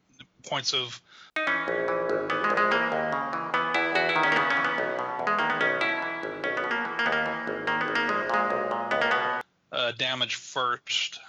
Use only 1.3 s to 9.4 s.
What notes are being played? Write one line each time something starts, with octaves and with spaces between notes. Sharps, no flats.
D#4
E3 C#4
A#1
E3
G#1
E3 B3
G#3
A#1
G#3
E3 A#3
D#2
C#3
E3
E3 B3
E2 E4
E2 F#4
E4
D#3
C#4
A#3
C#3 B3
C#4
E3
B3
B1
B2
E2
G#3
D#3 A#3
B3
B1 C#4
B2 E4
E3
G#1
B1 C#4
B3
B2
A#3
E3
A#3
D#2 B3
A#3
E3
G#1
D#3 A#3
B3
G#1
A#3
A#1 G#3
A#2 G#3
B1
A#2
C#2 B3
A#3
B2 B3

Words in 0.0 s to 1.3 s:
points of